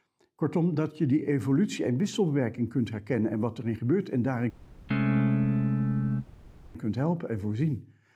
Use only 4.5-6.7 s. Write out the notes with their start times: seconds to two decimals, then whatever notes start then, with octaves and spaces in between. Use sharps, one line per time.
4.90 C3 G#3 A3 C#4